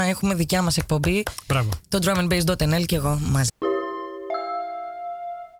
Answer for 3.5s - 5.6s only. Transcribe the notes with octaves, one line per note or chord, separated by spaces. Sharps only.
E4 G4 C#5 C6
E5 F5 E6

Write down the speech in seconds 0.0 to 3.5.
έχουμε δικιά μας εκπομπή, Μπράβο. το drumandbass.nl και εγώ μαζί.